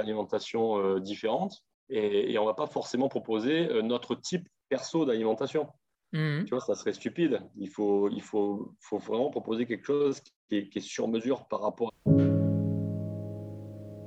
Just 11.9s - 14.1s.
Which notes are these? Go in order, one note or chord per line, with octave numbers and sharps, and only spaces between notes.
G#2 E3 G#3 C#4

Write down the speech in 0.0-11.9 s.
alimentations euh, différentes. Et, et on ne va pas forcément proposer euh, notre type perso d'alimentation. Mmh. Tu vois, ça serait stupide. Il faut, il faut, faut vraiment proposer quelque chose qui est, sur mesure par rapport